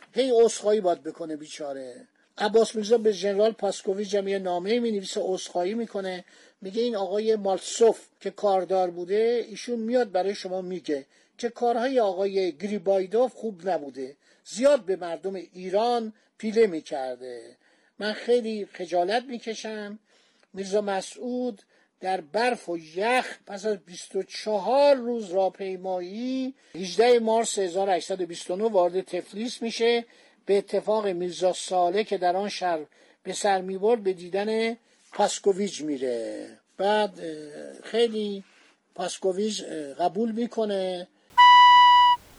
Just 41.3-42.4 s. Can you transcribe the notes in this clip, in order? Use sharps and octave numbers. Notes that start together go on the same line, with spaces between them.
B5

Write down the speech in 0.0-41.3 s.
هی عذرخواهی باد بکنه بیچاره. عباس میرزا به ژنرال پاسکوویچ جمعی نامه می نویسه عذرخواهی می‌کنه. میگه این آقای مالسوف که کاردار بوده ایشون میاد برای شما میگه که کارهای آقای گریبایدوف خوب نبوده. زیاد به مردم ایران پیله می‌کرده. من خیلی خجالت می‌کشم. میرزا مسعود در برف و یخ پس از 24 روز راهپیمایی 18 مارس 1829 وارد تفلیس میشه. به اتفاق میرزا ساله که در آن شهر به سر می‌برد به دیدن پاسکوویچ میره. بعد خیلی پاسکوویچ قبول می‌کنه